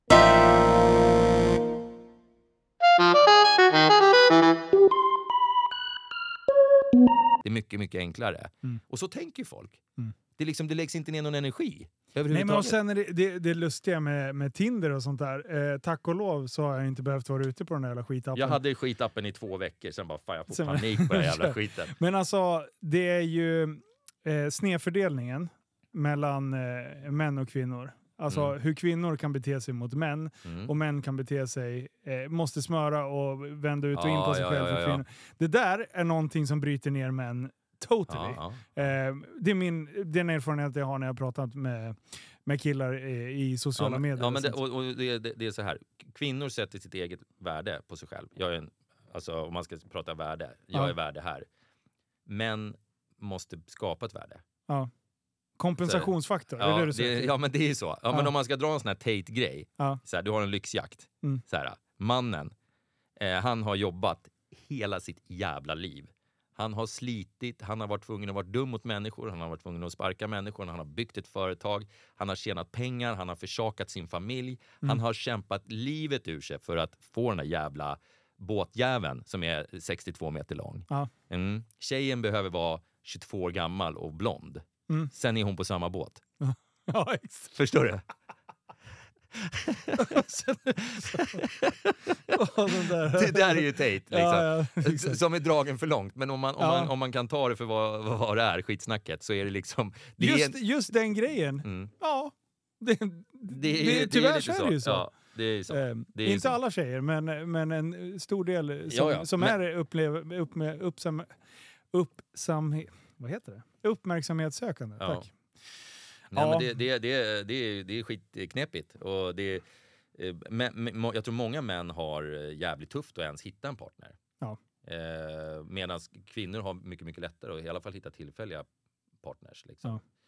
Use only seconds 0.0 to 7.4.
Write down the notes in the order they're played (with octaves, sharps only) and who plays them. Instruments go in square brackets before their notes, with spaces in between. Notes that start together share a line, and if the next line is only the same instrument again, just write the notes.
[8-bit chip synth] A1 F3 [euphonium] A#3 [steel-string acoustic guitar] D#4 F4 [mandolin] G4 D5 E5
[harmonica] F5
F3
D5
G#4
G#5
F#4
D#3
G#4
G4
B4
E3
E3
[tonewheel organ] G4
C6
B5
F#6
F6
C#5
B3
A#5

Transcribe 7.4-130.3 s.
Det är mycket, mycket enklare. Mm. Och så tänker folk. Mm. Det, liksom, det läggs inte ner någon energi Nej, men och sen är det, det, det lustiga med, med Tinder och sånt där. Eh, tack och lov så har jag inte behövt vara ute på den där jävla skitappen. jag hade skitappen i två veckor, sen bara fan jag får Sen- panik på den jävla skiten. Men alltså, det är ju eh, snedfördelningen mellan eh, män och kvinnor. Alltså Mm. hur kvinnor kan bete sig mot män Mm. och män kan bete sig, eh, måste smöra och vända ut och in på sig ja, själv ja, ja. Det där är någonting som bryter ner män totally. Ja, ja. Eh, det är min, den erfarenhet jag har när jag har pratat med, med killar i sociala Ja, medier. ja, men det, och, och det, det, det är så här. Kvinnor sätter sitt eget värde på sig själv. Jag är en, alltså, om man ska prata värde, jag Ja. är värde här. Män måste skapa ett värde. ja. Kompensationsfaktor, är det Ja, det du säger? ja men det är så. Ja, Men om man ska dra en sån här Tate-grej. Så här, du har en lyxjakt. Mm. Så här, mannen, eh, han har jobbat hela sitt jävla liv Han har slitit, han har varit tvungen att vara dum mot människor, han har varit tvungen att sparka människor, han har byggt ett företag, han har tjänat pengar, han har försakat sin familj. Han har kämpat livet ur sig för att få den där jävla båtjäveln som är 62 meter lång. Ja. Mm. Tjejen behöver vara 22 år gammal och blond. Sen är hon på samma båt. Ja. Förstår du? Där. Det där är ju Tate. Liksom. Ja, ja, som är dragen för långt. Men om man, om, Ja. man, om man kan ta det för vad, vad, det är, skitsnacket, så är det liksom... Det är Just, en, just den grejen. Ja, det, det, är- tyvärr lite så är det ju så. Det är Det är inte så. alla tjejer, men, men en stor del som, Ja, som Men- är upplev, upp med, uppsam, uppsam, vad heter det? uppmärksamhetssökande. Tack. Nej, Ja. men det, det, det, det, är, det är skitknepigt. Och det, eh, men, jag tror många män har eh, jävligt tufft att ens hitta en partner. Ja. Eh, Medan kvinnor har mycket, mycket lättare att i alla fall hitta tillfälliga partners. Liksom.